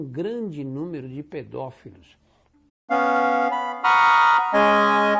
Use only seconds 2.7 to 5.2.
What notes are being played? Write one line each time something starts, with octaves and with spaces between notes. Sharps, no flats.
B3 C#4 F5
B5
F#5 A#5 B5 C#6 D#6 F6
G#3 C#4 D#5 G#5